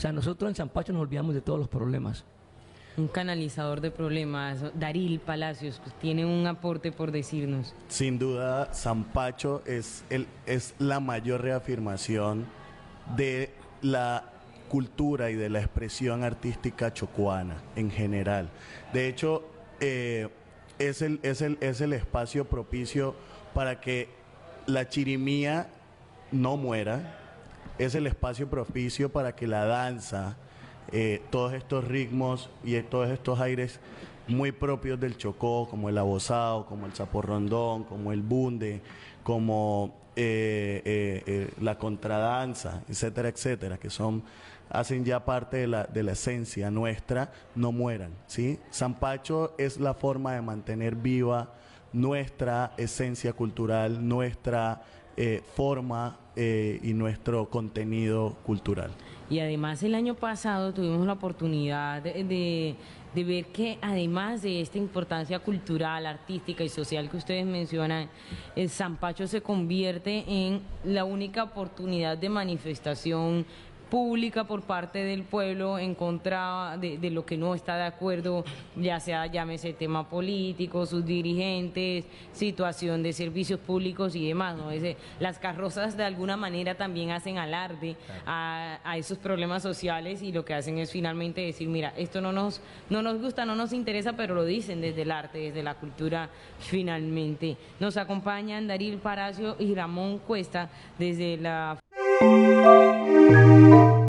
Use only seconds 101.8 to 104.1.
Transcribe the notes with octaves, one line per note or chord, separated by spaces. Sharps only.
G4 C5
A3
E5 F5 D6
D#4 G4
A#2 G#6
A4 F5 B5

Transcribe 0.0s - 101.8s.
sea, nosotros en San Pacho nos olvidamos de todos los problemas. Un canalizador de problemas, Daril Palacios, pues, tiene un aporte por decirnos. Sin duda, San Pacho es, el, es la mayor reafirmación de la cultura y de la expresión artística chocuana en general. De hecho, eh, es, el, es, el, es el espacio propicio para que la chirimía no muera, es el espacio propicio para que la danza, eh, todos estos ritmos y todos estos aires muy propios del Chocó, como el abosado, como el zaporrondón, como el bunde, como eh, eh, la contradanza, etcétera, etcétera, que son hacen ya parte de la, de la esencia nuestra, no mueran. ¿sí? San Pacho es la forma de mantener viva nuestra esencia cultural, nuestra forma y nuestro contenido cultural. Y además el año pasado tuvimos la oportunidad de, ver que además de esta importancia cultural, artística y social que ustedes mencionan, el San Pacho se convierte en la única oportunidad de manifestación pública por parte del pueblo en contra de, lo que no está de acuerdo, ya sea llámese tema político, sus dirigentes, situación de servicios públicos y demás. ¿no? las carrozas de alguna manera también hacen alarde a, esos problemas sociales y lo que hacen es finalmente decir, mira, esto no nos, no nos gusta, no nos interesa, pero lo dicen desde el arte, desde la cultura finalmente. Nos acompañan Daril Paracio y Ramón Cuesta desde la